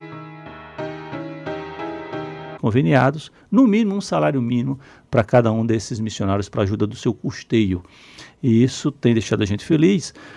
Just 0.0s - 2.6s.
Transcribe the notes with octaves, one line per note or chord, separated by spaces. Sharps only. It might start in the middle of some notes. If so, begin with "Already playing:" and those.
Already playing: D#3 E4 G#4
D#3
D#2
D#3 D#4 G4
D#3 C#4 E4
E2 D#4 G4
E2 E4 G#4
D#3 D#4 G4